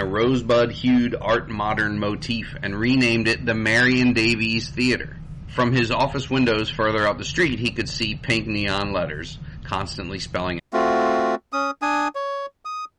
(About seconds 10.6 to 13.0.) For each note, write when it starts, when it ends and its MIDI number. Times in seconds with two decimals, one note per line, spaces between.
10.73 11.35 57
10.73 11.35 60
10.73 11.35 65
10.73 11.35 66
11.53 11.71 61
11.53 11.71 87
11.82 12.08 62
11.82 12.08 80
11.82 12.08 87
12.15 12.46 73
12.65 12.85 87